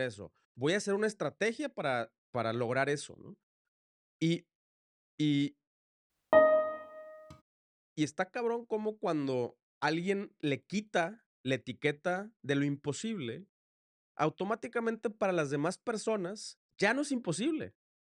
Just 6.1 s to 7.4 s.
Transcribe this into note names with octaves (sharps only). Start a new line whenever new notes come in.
D#5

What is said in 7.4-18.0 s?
y está cabrón cómo cuando alguien le quita la etiqueta de lo imposible, automáticamente para las demás personas ya no es imposible.